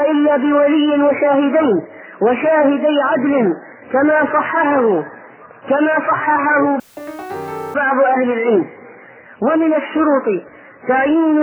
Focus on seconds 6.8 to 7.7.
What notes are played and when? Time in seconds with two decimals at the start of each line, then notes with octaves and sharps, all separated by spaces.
6.97 D4
7.07 D#4
7.19 F#4
7.30 F#2 D#3 G4
7.48 A4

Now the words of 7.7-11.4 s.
بعض أهل العلم. ومن الشروط تعيين